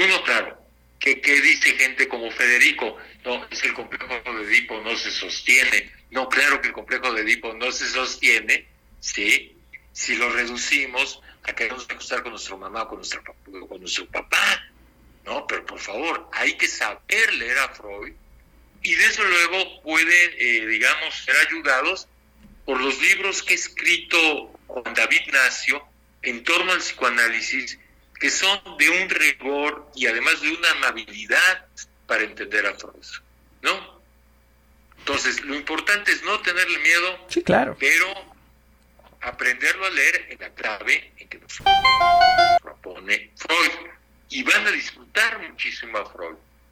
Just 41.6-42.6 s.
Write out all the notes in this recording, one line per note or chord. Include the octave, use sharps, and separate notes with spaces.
G5
C6
F5
F#5
F5